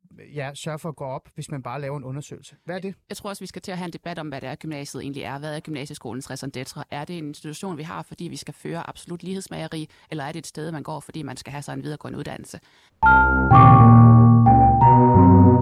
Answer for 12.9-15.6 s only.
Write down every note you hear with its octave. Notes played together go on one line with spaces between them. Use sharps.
C2 A5 F6
A#1 D#2 C3 G5 C#6 D6
A#2 A#3
C#2 G5
B2 A#5
G2 F#3 C4